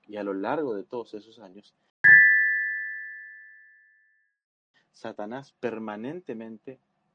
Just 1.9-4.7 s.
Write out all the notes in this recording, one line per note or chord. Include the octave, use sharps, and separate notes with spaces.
G#6 A6 B6